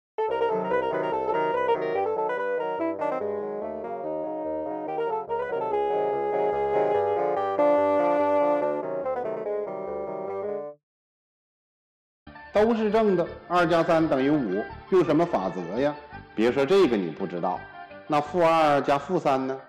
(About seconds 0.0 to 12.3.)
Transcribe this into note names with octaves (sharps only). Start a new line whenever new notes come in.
A4
C2 A#4
A#4
C3 D#3 F#3 A4
A#4
C2 B4
A#4
C3 D#3 F#3 B4
A#4
C2 A4
A4
C3 D#3 F#3 A#4
C2 B4
A#4
C3 D#3 F#3
A#4
G2 G4
A4
D#3 F#3 A4
B4
G2 B4
D#3 F#3 A#4
G2 E4
D#3 F#3 D4
C4
G2 G#3
D#3 F#3
D#2 A3
C#3 F#3 A#3
D#2 D#4
C#3 F#3
D#2
C#3 F#3
D#2 G4
A#4
C#3 F#3 A4
C#2 A#4
B4
C3 D#3 F#3 A#4
A4
C#2 G#4
C3 D#3 F#3
C#2
C3 D#3 F#3
C#2
C3 D#3 F#3
G2
D3 F3
G2 G4
D3 F3 D4
G2
D3 F3
G2
D3 F3
D2 D4
C3 D#3 F#3 C#4
D2 C4
B3
C3 D#3 F#3 A3
A3
D2 G#3
C3 D#3 F#3 G3
D2
C3 D#3 F#3
G2 G3
G#3
D3